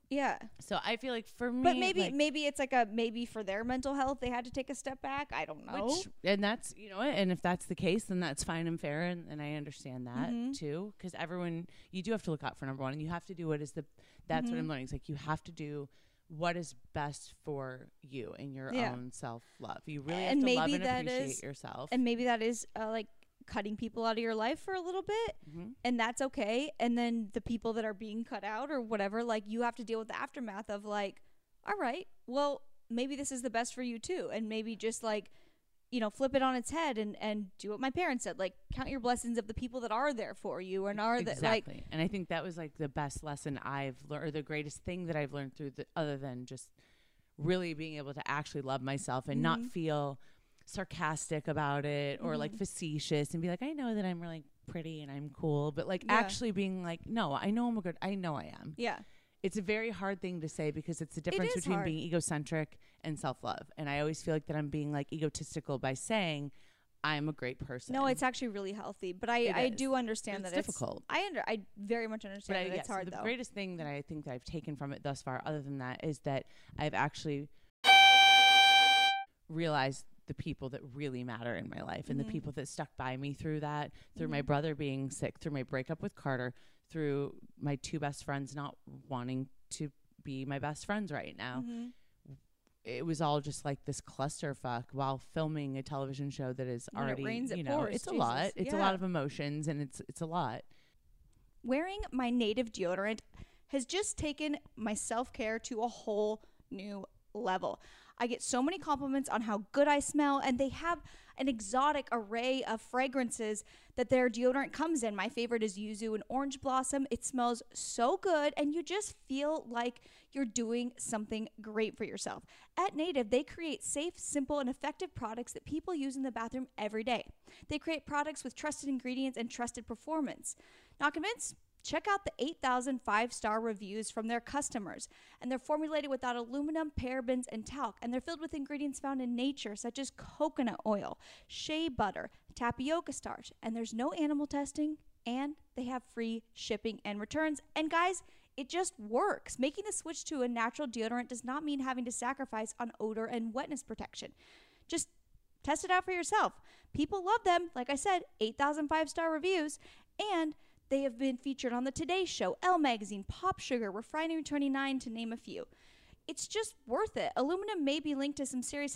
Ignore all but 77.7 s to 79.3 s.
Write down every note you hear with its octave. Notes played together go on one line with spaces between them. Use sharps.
G5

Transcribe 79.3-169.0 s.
realized the people that really matter in my life and the Mm-hmm. people that stuck by me through that, through my brother being sick, through my breakup with Carter, through my two best friends not wanting to be my best friends right now. Mm-hmm. It was all just like this clusterfuck while filming a television show that is When it already, rains, it you know, pours, it's a lot. It's a lot of emotions and it's it's a lot. wearing my native deodorant has just taken my self care to a whole new level. I get so many compliments on how good I smell, and they have an exotic array of fragrances that their deodorant comes in. My favorite is Yuzu and Orange Blossom. It smells so good, and you just feel like you're doing something great for yourself. At Native, they create safe, simple, and effective products that people use in the bathroom every day. They create products with trusted ingredients and trusted performance. Not convinced? Check out the 8,000 five star reviews from their customers. And they're formulated without aluminum, parabens, and talc. And they're filled with ingredients found in nature, such as coconut oil, shea butter, tapioca starch. And there's no animal testing. And they have free shipping and returns. And guys, it just works. Making the switch to a natural deodorant does not mean having to sacrifice on odor and wetness protection. Just test it out for yourself. People love them. Like I said, 8,000 five star reviews. And they have been featured on the Today Show, Elle Magazine, Pop Sugar, Refinery 29, to name a few. It's just worth it. Aluminum may be linked to some serious